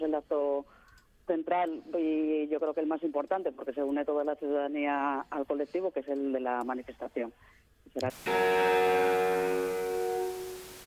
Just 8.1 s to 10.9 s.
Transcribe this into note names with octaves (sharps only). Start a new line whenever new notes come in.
F#4 A#4